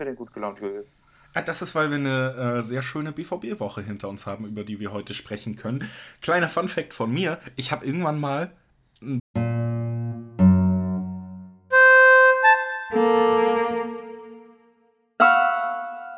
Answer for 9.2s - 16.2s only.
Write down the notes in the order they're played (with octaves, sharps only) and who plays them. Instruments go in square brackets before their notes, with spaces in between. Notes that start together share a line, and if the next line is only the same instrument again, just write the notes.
[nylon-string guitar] A#2
F#2
[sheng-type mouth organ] C5
A5
[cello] A#3 [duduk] A4
[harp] F5 F#5 B5 C#6 E6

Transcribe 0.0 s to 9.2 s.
wir denn gut gelaunt, Julius? Ja, das ist, weil wir eine äh, sehr schöne BVB-Woche hinter uns haben, über die wir heute sprechen können. Kleiner Fun-Fact von mir: Ich habe irgendwann mal einen